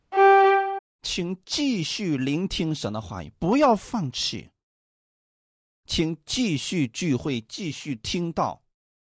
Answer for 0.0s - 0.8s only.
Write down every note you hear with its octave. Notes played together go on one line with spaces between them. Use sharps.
G4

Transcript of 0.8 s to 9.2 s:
请继续聆听神的话语，不要放弃。请继续聚会，继续听到，